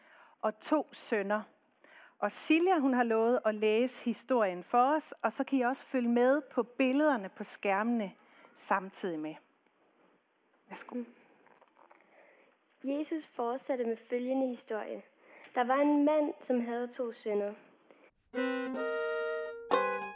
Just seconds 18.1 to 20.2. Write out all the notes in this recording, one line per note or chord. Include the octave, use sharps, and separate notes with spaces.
C4 B4
A#4 D#5
G3 B4 C5 G#5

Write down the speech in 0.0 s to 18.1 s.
og to sønner. Og Silja, hun har lovet at læse historien for os, og så kan I også følge med på billederne på skærmene samtidig med. Værsgo. Jesus fortsatte med følgende historie. Der var en mand, som havde to sønner.